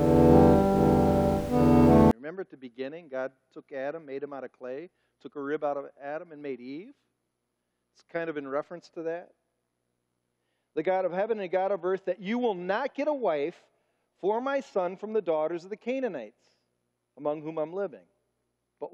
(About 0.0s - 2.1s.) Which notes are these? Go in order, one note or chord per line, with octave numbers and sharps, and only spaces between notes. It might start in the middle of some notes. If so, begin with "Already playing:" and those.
Already playing: E2 D3
G3
E2 D3
E2 D3 B3
A3